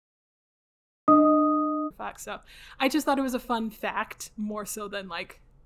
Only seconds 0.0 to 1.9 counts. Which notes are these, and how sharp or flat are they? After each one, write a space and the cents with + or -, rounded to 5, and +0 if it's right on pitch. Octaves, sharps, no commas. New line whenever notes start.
D4 +35 D#5 +0 D#6 +0